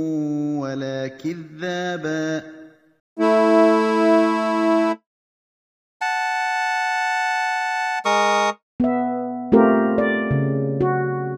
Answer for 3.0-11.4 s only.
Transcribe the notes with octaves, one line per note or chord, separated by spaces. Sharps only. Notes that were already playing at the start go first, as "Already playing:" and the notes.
A3 E4
F#5 A5
G#3 A#4 C#6 D#6
B3 E5
A3 C4 F4 G4 A#4
D5
C#3
F#4